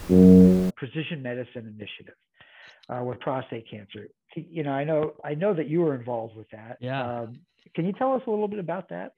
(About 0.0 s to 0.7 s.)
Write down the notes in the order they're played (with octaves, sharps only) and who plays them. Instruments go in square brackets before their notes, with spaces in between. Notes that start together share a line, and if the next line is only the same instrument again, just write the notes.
[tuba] F#2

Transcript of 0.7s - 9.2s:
precision medicine initiative uh, with prostate cancer you know, I know I know that you were involved with that. Yeah. Um, can you tell us a little bit about that?